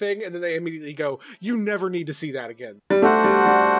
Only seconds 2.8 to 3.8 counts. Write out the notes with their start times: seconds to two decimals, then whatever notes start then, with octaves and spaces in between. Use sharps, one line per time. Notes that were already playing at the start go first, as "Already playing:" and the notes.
2.90 G3
3.02 A3 D4 F#4 C5 F#5
3.24 G3
3.46 G3